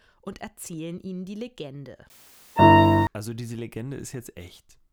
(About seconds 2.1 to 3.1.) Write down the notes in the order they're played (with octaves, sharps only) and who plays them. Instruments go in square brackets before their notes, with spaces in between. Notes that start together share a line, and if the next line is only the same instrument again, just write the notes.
[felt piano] G1 E4 [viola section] A#5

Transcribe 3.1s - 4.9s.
Also diese Legende ist jetzt echt.